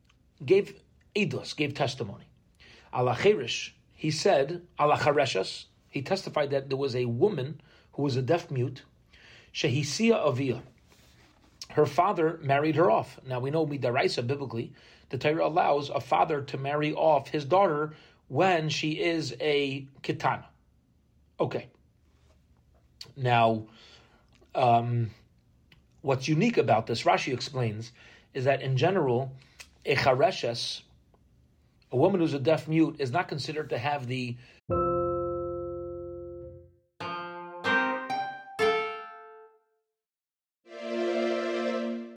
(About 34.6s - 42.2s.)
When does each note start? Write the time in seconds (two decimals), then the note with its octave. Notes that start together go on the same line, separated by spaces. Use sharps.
34.69 C2 F2 F4 C5 E6
37.00 F3
37.64 C4 D#4 G4 A#4 C5
38.10 G5
38.59 A4 F5 G5
40.63 A#3 F4 C5 D5 E5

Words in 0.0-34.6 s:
gave edus, gave testimony. Allah he said, Allah he testified that there was a woman who was a deaf mute, Shehisia Avia. Her father married her off. Now we know midaraisa biblically, the Torah allows a father to marry off his daughter when she is a kitana. Okay. Now, um, what's unique about this, Rashi explains, is that in general, a chareshes, a woman who's a deaf mute, is not considered to have the